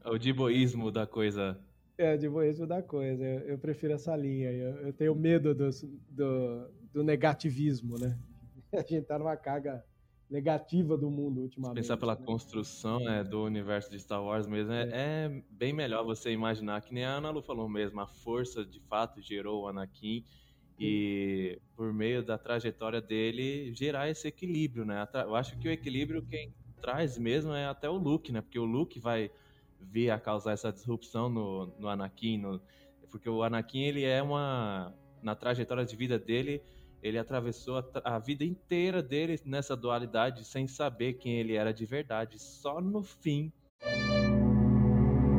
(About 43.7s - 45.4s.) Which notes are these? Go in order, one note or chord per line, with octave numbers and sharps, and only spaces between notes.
C#2 B2 D5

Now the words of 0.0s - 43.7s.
É o diboísmo da coisa. É, o diboísmo da coisa. Eu, eu prefiro essa linha. Eu, eu tenho medo do, do, do negativismo, né? A gente tá numa carga negativa do mundo ultimamente. Pensar pela né? construção né, do universo de Star Wars mesmo, é, é. é, bem melhor você imaginar, que nem a Ana Lu falou mesmo, a força de fato gerou o Anakin e por meio da trajetória dele gerar esse equilíbrio, né? Eu acho que o equilíbrio quem traz mesmo é até o Luke, né? Porque o Luke vai vir a causar essa disrupção no, no Anakin, no, porque o Anakin ele é uma na trajetória de vida dele ele atravessou a, a, vida inteira dele nessa dualidade sem saber quem ele era de verdade. Só no fim,